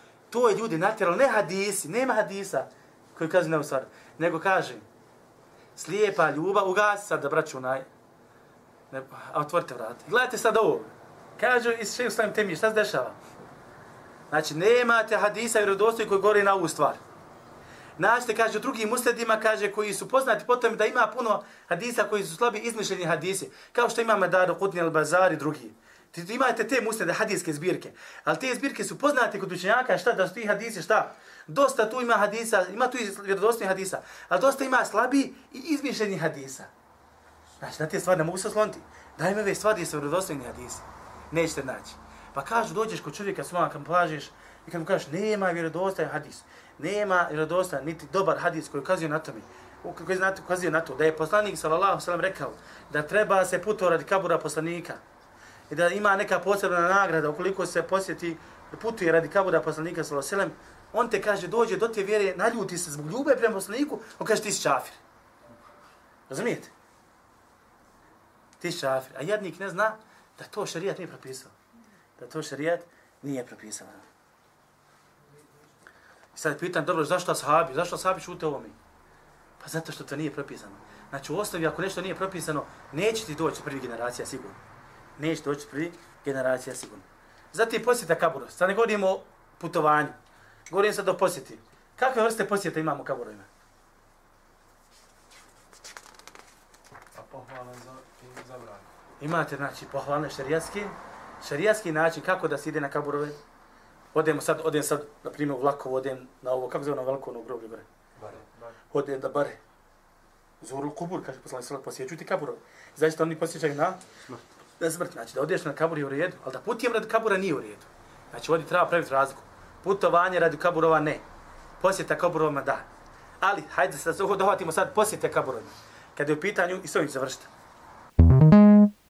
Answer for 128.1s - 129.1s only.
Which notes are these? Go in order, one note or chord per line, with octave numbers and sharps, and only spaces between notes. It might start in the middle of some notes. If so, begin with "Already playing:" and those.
E2
C3
D#3
G#3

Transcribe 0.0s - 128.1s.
To je ljudi natjeralo, ne hadisi, nema hadisa, koji kaže ne stvar, nego kaže, Slijepa ljubav, ugasi sad da braćunaj. Ne, a otvorite vrat. Gledajte sad ovo. Kažu iz šeju slavim temi, šta se dešava? Znači, nemate hadisa i vjerodostojni koji govori na ovu stvar. Našte, kaže, u drugim musledima, kaže, koji su poznati potom da ima puno hadisa koji su slabi izmišljeni hadisi. Kao što ima Medaru, Kutni, Al-Bazar i drugi. Imate te muslede hadijske zbirke. Ali te zbirke su poznate kod učenjaka, šta, da su ti hadisi, šta? Dosta tu ima hadisa, ima tu vjerodostojnih hadisa. Ali dosta ima slabi i izmišljenih hadisa. Znači, na te stvari ne mogu se osloniti. Daj mi ove stvari sa su vjerodostojni hadisi. Nećete naći. Pa kažu, dođeš kod čovjeka s vama, kad mu plažeš, i kad mu kažeš, nema vjerodostojan hadis, nema vjerodostojan, niti dobar hadis koji ukazuje na tome, koji ukazuje na to, da je poslanik, sallallahu sallam, rekao, da treba se putovati radi kabura poslanika, i da ima neka posebna nagrada, ukoliko se posjeti, putuje radi kabura poslanika, sallallahu sallam, on te kaže, dođe do te vjere, naljuti se zbog ljube prema poslaniku, on kaže, ti si čafir. Razumijete? Ti si čafir. A jednik ne zna da to šarijat nije propisao da to šarijat nije propisao. I sad pitan, dobro, zašto ashabi? Zašto ashabi šute ovo mi? Pa zato što to nije propisano. Znači u osnovi, ako nešto nije propisano, neće ti doći prvi generacija sigurno. Neće doći prvi generacija sigurno. Zatim posjeta kaburu. Sad ne govorimo o putovanju. Govorim sad o posjeti. Kakve vrste posjeta imamo kaburovima? A pohvala za, i zabranju. Imate, znači, pohvalne šarijatske, šarijatski način kako da se ide na kaburove. Odemo sad, odem sad, na primjer, u odem na ovo, kako zove na veliko ono groblje, bare? Bare. Odem da bare. Zuru kubur, kaže poslani sallat, posjeću ti kaburove. Znači, oni posjećaju na, na smrt. Znači, da odeš na kabur je u redu, ali da putijem radi kabura nije u redu. Znači, ovdje treba praviti razliku. Putovanje radi kaburova ne. Posjeta kaburovima da. Ali, hajde se da dohvatimo sad posjete kaburovima. Kada je u pitanju, i s ovim završite.